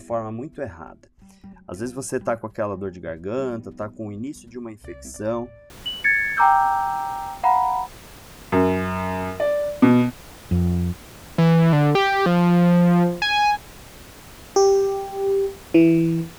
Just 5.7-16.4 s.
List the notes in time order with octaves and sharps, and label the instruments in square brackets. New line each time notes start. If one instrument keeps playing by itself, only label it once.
[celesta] F#7
G#6 A6 C#7
G5 G#5 A#5 D6 E6 G6
F5 F#5 A#5 B5
[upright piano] F#2
D5
B2
[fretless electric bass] F2
[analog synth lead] E3
D3
G4
F3
G#5
[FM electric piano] G4
E3